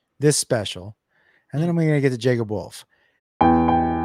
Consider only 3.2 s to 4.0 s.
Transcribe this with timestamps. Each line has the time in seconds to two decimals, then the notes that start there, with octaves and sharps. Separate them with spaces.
3.41 E2 G5
3.68 G5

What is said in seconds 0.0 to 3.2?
This special. And then I'm going to get to Jacob Wolf.